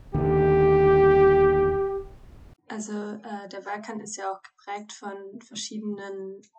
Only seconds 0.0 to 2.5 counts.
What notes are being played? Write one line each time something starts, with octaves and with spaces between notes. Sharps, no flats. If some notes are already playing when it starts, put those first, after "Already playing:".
D#1 D#2 D3 G4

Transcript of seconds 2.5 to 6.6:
Also äh, der Balkan ist ja auch geprägt von verschiedenen